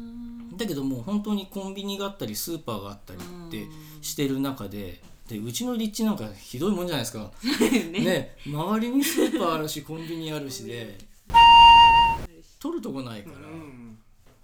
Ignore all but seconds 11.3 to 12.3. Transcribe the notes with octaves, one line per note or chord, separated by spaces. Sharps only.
A#5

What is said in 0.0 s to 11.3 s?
だけどもう本当にコンビニがあったりスーパーがあったりってしてる中ででうちの立地なんかひどいもんじゃないですか。ね。ね周りにスーパーあるしコンビニあるしで